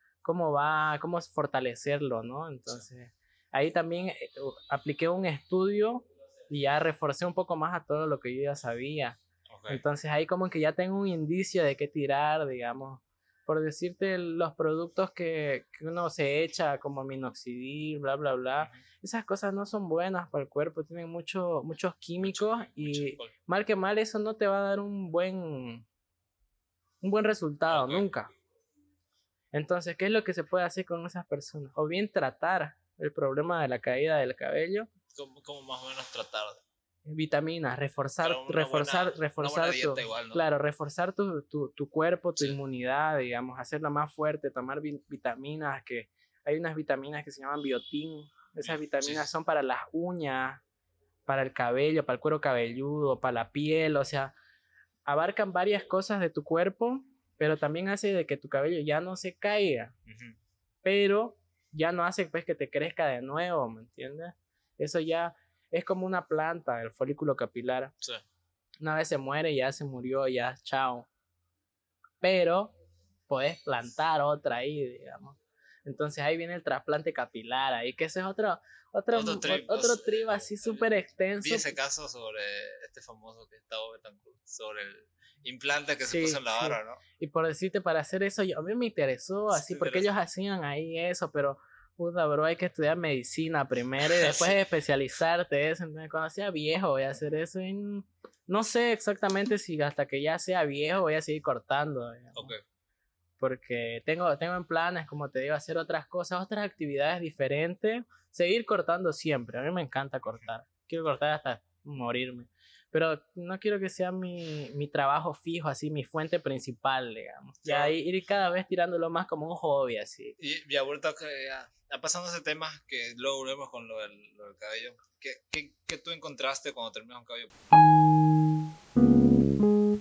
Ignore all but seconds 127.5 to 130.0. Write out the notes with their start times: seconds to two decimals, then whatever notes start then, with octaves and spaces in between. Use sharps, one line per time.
127.73 D#3 G#5
128.97 C#2 A#3 B3
129.60 G#3 G#4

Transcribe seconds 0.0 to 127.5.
cómo va, cómo es fortalecerlo, ¿no? Entonces, ahí también eh, apliqué un estudio y ya reforcé un poco más a todo lo que yo ya sabía. Entonces ahí como que ya tengo un indicio de qué tirar, digamos. Por decirte los productos que, que uno se echa como minoxidil, bla, bla, bla. Esas cosas no son buenas para el cuerpo, tienen mucho, muchos químicos y Mucho mal que mal eso no te va a dar un buen, un buen resultado, nunca. Entonces, ¿qué es lo que se puede hacer con esas personas? O bien tratar el problema de la caída del cabello, ¿Cómo, cómo más o menos tratar? vitaminas, reforzar, reforzar, buena- reforzar tu, dieta igual, ¿no? claro, reforzar tu, tu, tu cuerpo, tu Sí. inmunidad, digamos, hacerla más fuerte, tomar vi- vitaminas, que hay unas vitaminas que se llaman biotín, esas Sí. vitaminas son para las uñas, para el cabello, para el cuero cabelludo, para la piel, o sea, abarcan varias cosas de tu cuerpo, pero también hace de que tu cabello ya no se caiga pero ya no hace pues que te crezca de nuevo, ¿me entiendes? Eso ya es como una planta, el folículo capilar. Sí. Una vez se muere, ya se murió, ya chao. Pero puedes plantar otra ahí, digamos. Entonces ahí viene el trasplante capilar, ahí que ese es otro otro Otro trip, o sea, así súper extenso. Vi ese caso sobre este famoso que estaba Betancourt, sobre el implante que se Sí, puso en la sí. barra, ¿no? Y por decirte, para hacer eso, yo- a mí me interesó Sí, así, te porque ellos hacían ahí eso, pero puta, bro, hay que estudiar medicina primero y después Sí. especializarte eso. Entonces, cuando sea viejo voy a hacer eso y no sé exactamente si hasta que ya sea viejo voy a seguir cortando, digamos. Ok. porque tengo, tengo en planes, como te digo, hacer otras cosas, otras actividades diferentes, seguir cortando siempre. A mí me encanta cortar, quiero cortar hasta morirme. Pero no quiero que sea mi, mi trabajo fijo, así, mi fuente principal, digamos. Ya Claro. ir cada vez tirándolo más como un hobby, así. Y, y ahorita que ya, ya pasando ese tema, que luego volvemos con lo del, lo del cabello, ¿qué, qué, qué tú encontraste cuando terminas un cabello?